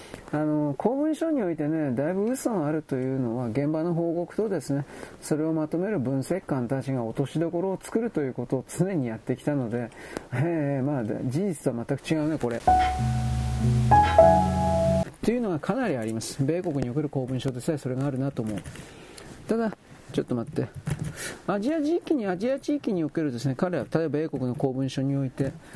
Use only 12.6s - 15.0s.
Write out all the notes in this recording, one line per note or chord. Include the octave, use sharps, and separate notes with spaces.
C#2 F#5
B2 A3
C#2
B2 A3
E2 G#5
E5
C#3 F#3 F#5
E2
C#3 F#3